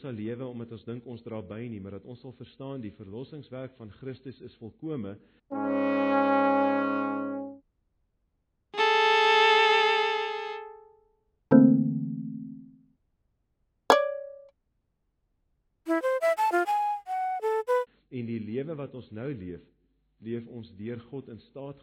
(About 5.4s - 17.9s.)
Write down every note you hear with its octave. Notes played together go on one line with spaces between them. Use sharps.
G#2 C#4
G#4 A4
D3 E3 A3 A#3 C4
C#5 D5
E4
C5
E5
A5
F4
G#5
F#5
A4
B4